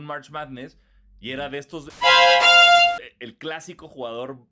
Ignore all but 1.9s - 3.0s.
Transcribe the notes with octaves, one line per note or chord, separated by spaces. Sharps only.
C5 F5 G#5 B5
F5 F6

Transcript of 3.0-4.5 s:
eh, el clásico jugador